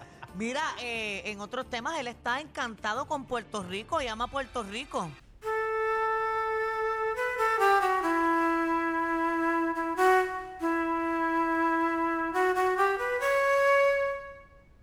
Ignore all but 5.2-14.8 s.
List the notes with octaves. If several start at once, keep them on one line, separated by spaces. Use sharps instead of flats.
A4
B4
A4
G4
F#4
E4
E4
F#4
E4
F#4
F#4
G4
B4
C#5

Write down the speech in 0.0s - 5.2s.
mira, eh, en otros temas él está encantado con Puerto Rico y ama Puerto Rico.